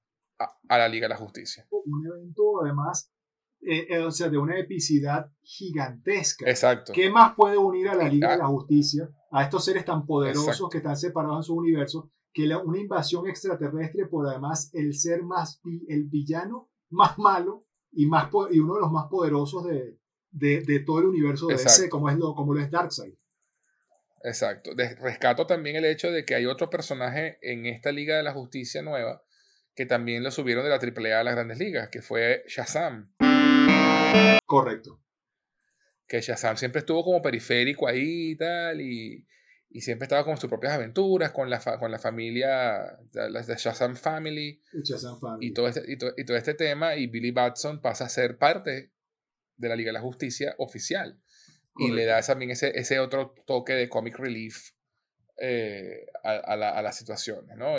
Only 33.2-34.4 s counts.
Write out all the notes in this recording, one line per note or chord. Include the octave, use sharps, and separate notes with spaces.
D3 C4
D#3 G3
G3 A3